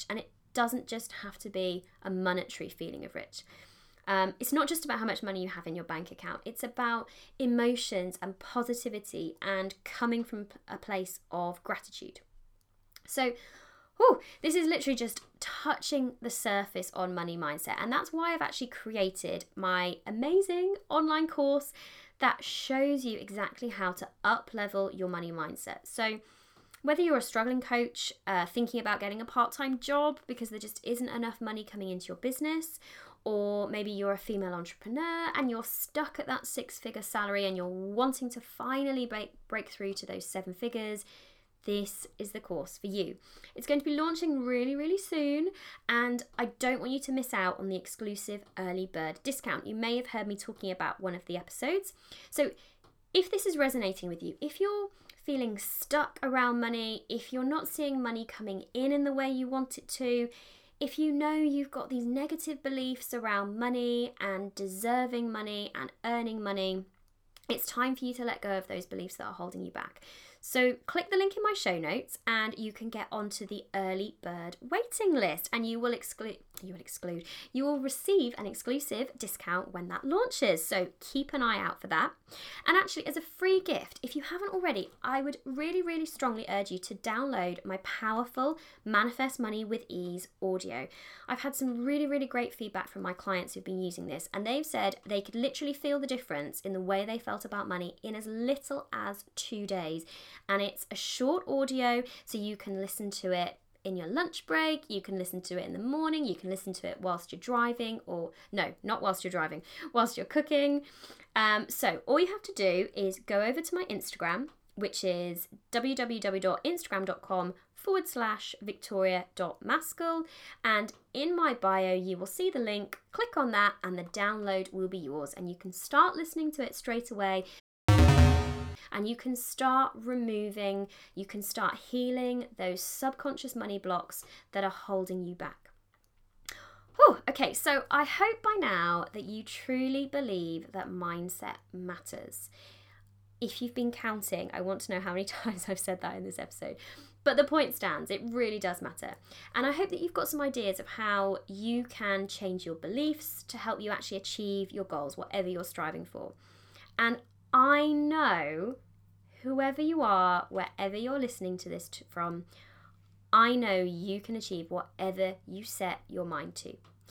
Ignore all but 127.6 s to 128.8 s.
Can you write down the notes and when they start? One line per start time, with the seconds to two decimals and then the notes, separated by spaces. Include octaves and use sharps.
127.88 G#2
127.98 E2
128.08 C#3
128.18 E2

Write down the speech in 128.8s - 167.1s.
and you can start removing, you can start healing those subconscious money blocks that are holding you back. Whew, okay, so I hope by now that you truly believe that mindset matters if you've been counting, I want to know how many times I've said that in this episode. But the point stands, it really does matter. And I hope that you've got some ideas of how you can change your beliefs to help you actually achieve your goals, whatever you're striving for. And I know, whoever you are, wherever you're listening to this from, I know you can achieve whatever you set your mind to.